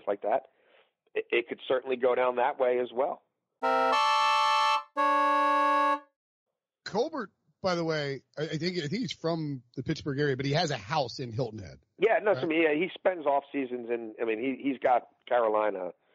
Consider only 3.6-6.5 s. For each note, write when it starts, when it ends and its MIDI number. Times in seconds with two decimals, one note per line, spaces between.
3.63 3.91 60
3.63 3.91 70
3.63 3.91 76
3.92 4.75 74
3.92 4.75 81
3.92 4.75 84
3.92 4.75 85
3.92 4.75 88
4.97 5.93 62
4.97 5.93 73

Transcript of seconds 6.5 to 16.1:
Colbert, by the way, I, I think I think he's from the Pittsburgh area, but he has a house in Hilton Head. Yeah, no, so, I mean, yeah, he spends off seasons in. I mean, he he's got Carolina